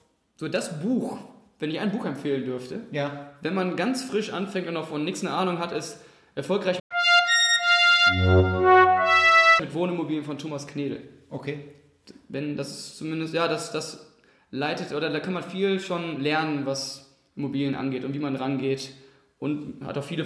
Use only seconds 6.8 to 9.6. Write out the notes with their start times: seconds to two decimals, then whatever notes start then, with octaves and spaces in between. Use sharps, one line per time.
6.93 F5
7.27 A#6
7.57 F5
8.08 F#2
8.55 F#4
8.98 E5